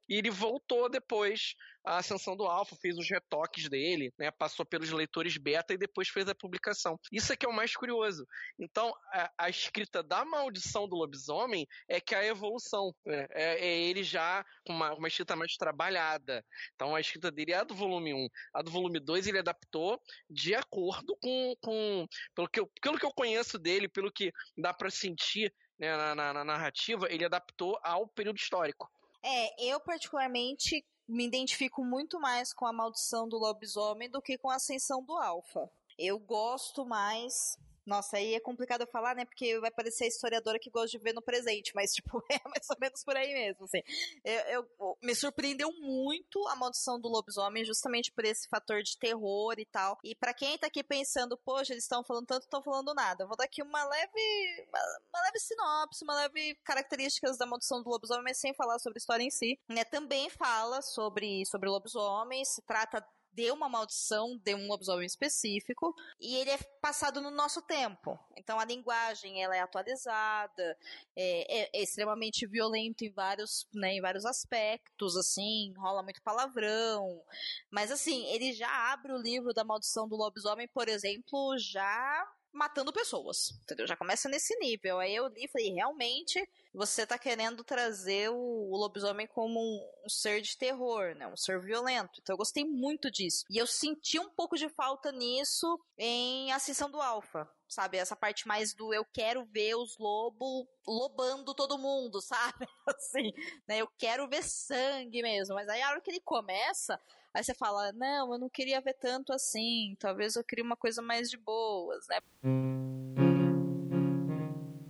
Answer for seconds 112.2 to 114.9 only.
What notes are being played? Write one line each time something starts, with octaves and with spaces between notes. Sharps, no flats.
C3
C#3 F3
C#3 F3
D#3